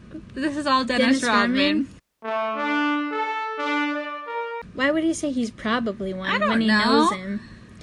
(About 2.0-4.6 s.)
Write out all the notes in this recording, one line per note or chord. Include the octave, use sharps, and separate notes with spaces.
A3
D4
A4
D4
D5
A#4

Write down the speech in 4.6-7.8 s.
Why would he say he's probably one when he know. knows him?